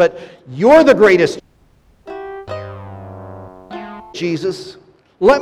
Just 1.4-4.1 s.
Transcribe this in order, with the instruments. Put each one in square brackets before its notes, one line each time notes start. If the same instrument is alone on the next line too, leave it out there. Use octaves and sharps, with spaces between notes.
[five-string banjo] E4 F#4 [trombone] G4
[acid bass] G2 [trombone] G3 [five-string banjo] B4 C5 D#5
[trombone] F#2
[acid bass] G#3 [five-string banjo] A3 F4 F#5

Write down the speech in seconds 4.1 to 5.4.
Jesus. Let